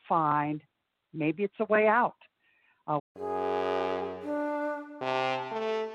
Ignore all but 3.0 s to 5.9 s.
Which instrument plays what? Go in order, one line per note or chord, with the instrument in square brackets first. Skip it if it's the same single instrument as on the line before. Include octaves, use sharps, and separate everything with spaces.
[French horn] F#2 [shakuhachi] G#4
[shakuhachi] D4
[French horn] C3 [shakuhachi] A5
[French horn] A3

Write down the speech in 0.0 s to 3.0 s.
find maybe it's a way out. Uh,